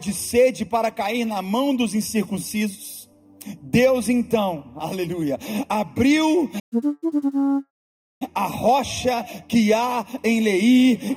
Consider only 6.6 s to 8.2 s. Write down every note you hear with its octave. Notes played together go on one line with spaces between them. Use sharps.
A#3
D4
E4
D4
C#4
C#4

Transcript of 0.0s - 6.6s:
de sede para cair na mão dos incircuncisos. Deus então, aleluia, abriu